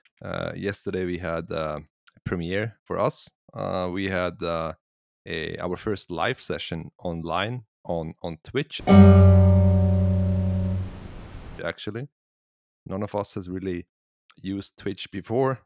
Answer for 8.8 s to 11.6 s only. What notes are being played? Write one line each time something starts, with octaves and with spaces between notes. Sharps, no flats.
F#2 G3 F#5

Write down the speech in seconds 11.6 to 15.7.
Actually, none of us has really used Twitch before,